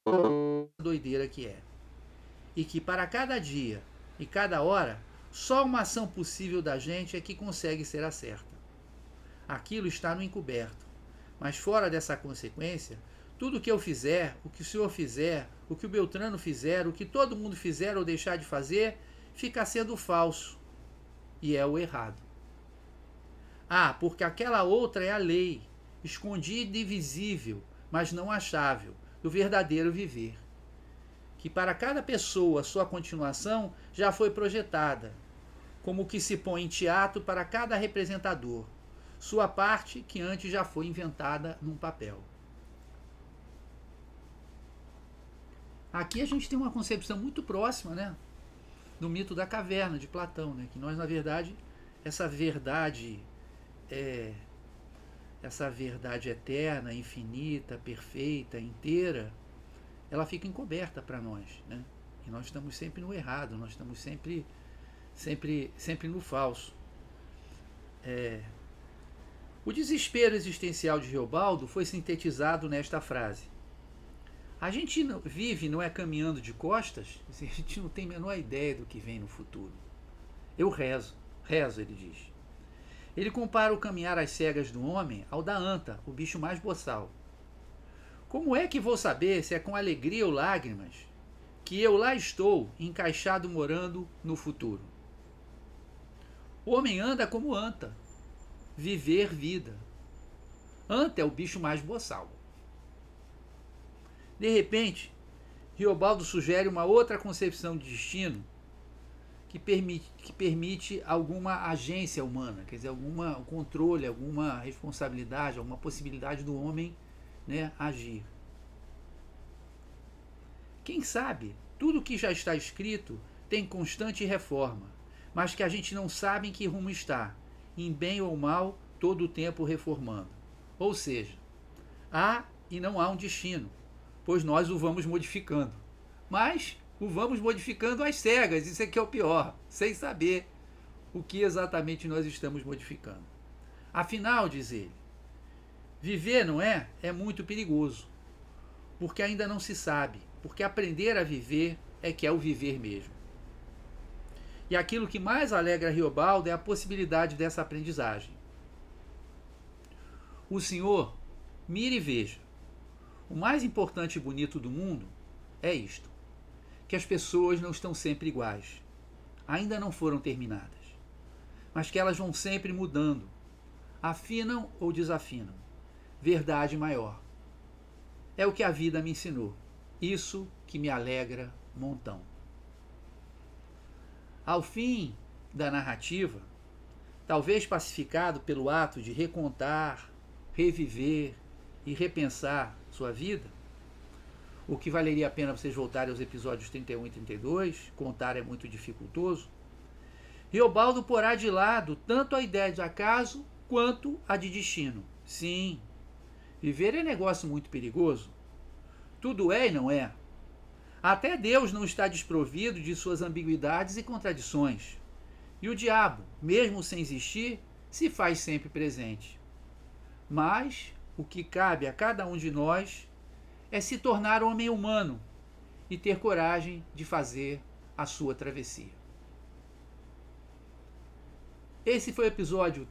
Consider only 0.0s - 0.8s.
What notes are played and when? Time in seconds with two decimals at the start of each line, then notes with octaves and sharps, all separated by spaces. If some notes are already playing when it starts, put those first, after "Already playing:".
0.06 A2
0.12 F#3
0.17 F3
0.23 A2
0.29 D3